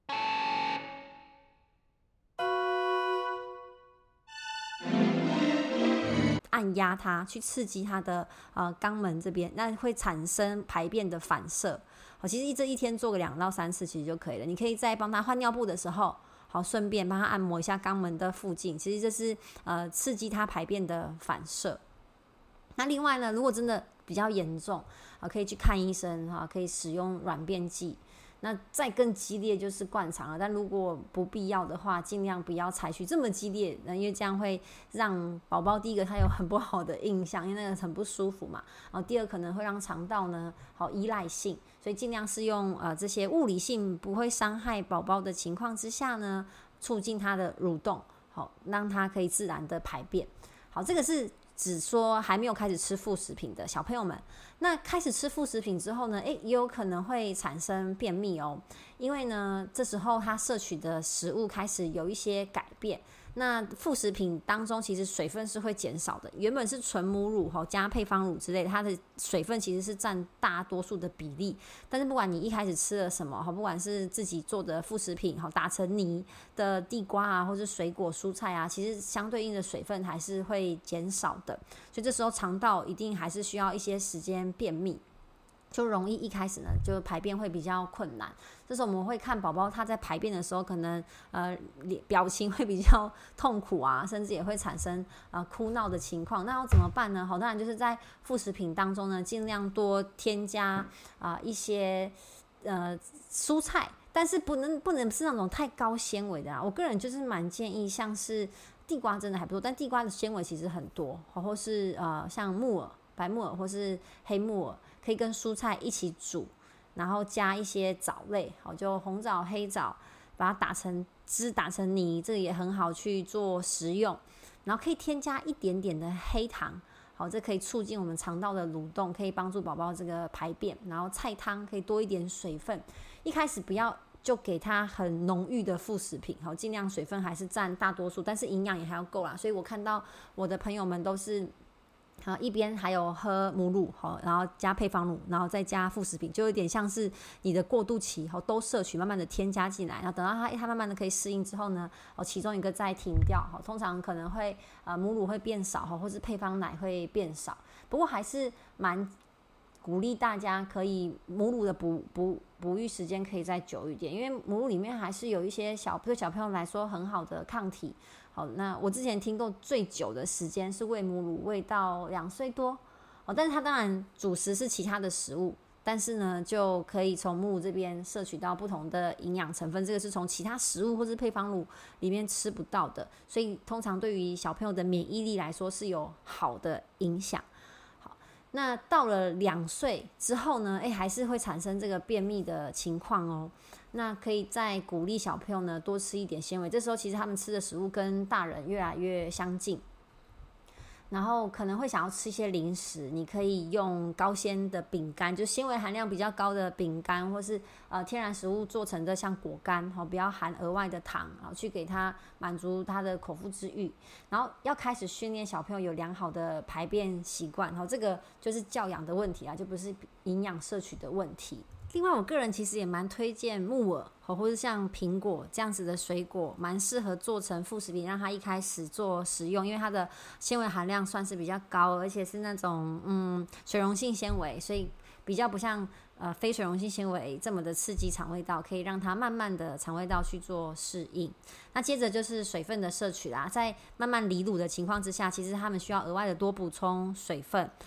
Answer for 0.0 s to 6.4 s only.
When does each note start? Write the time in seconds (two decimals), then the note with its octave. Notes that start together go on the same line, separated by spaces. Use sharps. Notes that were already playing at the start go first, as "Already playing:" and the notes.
0.09 C#4 A4
2.39 F#4 B4 F5 C#6
4.26 A5 F#6
4.79 E3 G3 A3 B3 C4 F4
5.17 D4 D#4 C5 E5 A#5
5.67 A#3 E4 G4 C5 D#5 E5
5.99 D#2 A2 D#3 D4 B5 C#7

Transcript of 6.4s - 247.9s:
按压它，去刺激它的呃肛门这边，那会产生排便的反射。好，其实一这一天做个两到三次其实就可以了。你可以在帮他换尿布的时候，好顺便帮他按摩一下肛门的附近。其实这是呃刺激他排便的反射。那另外呢，如果真的比较严重啊，可以去看医生哈，可以使用软便剂。那再更激烈就是灌肠了，但如果不必要的话，尽量不要采取这么激烈，那因为这样会让宝宝第一个他有很不好的印象，因为那个很不舒服嘛。然后第二可能会让肠道呢好依赖性，所以尽量是用呃这些物理性不会伤害宝宝的情况之下呢，促进他的蠕动，好让他可以自然的排便。好，这个是。只说还没有开始吃副食品的小朋友们，那开始吃副食品之后呢？诶，也有可能会产生便秘哦，因为呢，这时候他摄取的食物开始有一些改变。那副食品当中，其实水分是会减少的。原本是纯母乳哈加配方乳之类的，它的水分其实是占大多数的比例。但是不管你一开始吃了什么哈，不管是自己做的副食品哈，打成泥的地瓜啊，或者水果蔬菜啊，其实相对应的水分还是会减少的。所以这时候肠道一定还是需要一些时间便秘。就容易一开始呢，就排便会比较困难。这时候我们会看宝宝他在排便的时候，可能呃脸表情会比较痛苦啊，甚至也会产生啊哭闹的情况。那要怎么办呢？好，当然就是在副食品当中呢，尽量多添加啊一些呃蔬菜，但是不能不能是那种太高纤维的啊。我个人就是蛮建议，像是地瓜真的还不错，但地瓜的纤维其实很多，或是呃像木耳、白木耳或是黑木耳。可以跟蔬菜一起煮，然后加一些藻类，好，就红枣、黑枣，把它打成汁、打成泥，这个也很好去做食用。然后可以添加一点点的黑糖，好，这可以促进我们肠道的蠕动，可以帮助宝宝这个排便。然后菜汤可以多一点水分，一开始不要就给他很浓郁的副食品，好，尽量水分还是占大多数，但是营养也还要够啦。所以我看到我的朋友们都是。好，一边还有喝母乳，好，然后加配方乳，然后再加副食品，就有点像是你的过渡期，好，都摄取，慢慢的添加进来，然后等到它它慢慢的可以适应之后呢，哦，其中一个再停掉，好，通常可能会呃母乳会变少，哈，或是配方奶会变少，不过还是蛮。鼓励大家可以母乳的哺哺哺育时间可以再久一点，因为母乳里面还是有一些小对小朋友来说很好的抗体。好，那我之前听过最久的时间是喂母乳喂到两岁多，哦，但是它当然主食是其他的食物，但是呢，就可以从母乳这边摄取到不同的营养成分，这个是从其他食物或是配方乳里面吃不到的，所以通常对于小朋友的免疫力来说是有好的影响。那到了两岁之后呢，诶，还是会产生这个便秘的情况哦。那可以再鼓励小朋友呢多吃一点纤维，这时候其实他们吃的食物跟大人越来越相近。然后可能会想要吃一些零食，你可以用高纤的饼干，就纤维含量比较高的饼干，或是呃天然食物做成的像果干，哈，不要含额外的糖，啊，去给他满足他的口腹之欲。然后要开始训练小朋友有良好的排便习惯，哈，这个就是教养的问题啊，就不是营养摄取的问题。另外，我个人其实也蛮推荐木耳，或或者像苹果这样子的水果，蛮适合做成副食品，让它一开始做食用，因为它的纤维含量算是比较高，而且是那种嗯水溶性纤维，所以比较不像。呃，非水溶性纤维这么的刺激肠胃道，可以让它慢慢的肠胃道去做适应。那接着就是水分的摄取啦，在慢慢离乳的情况之下，其实他们需要额外的多补充水分。